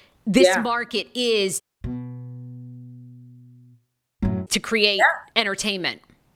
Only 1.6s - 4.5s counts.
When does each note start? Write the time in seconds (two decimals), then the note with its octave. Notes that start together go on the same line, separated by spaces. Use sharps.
1.84 B2
4.22 F#2 A2 F#3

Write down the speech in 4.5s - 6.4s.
to create entertainment.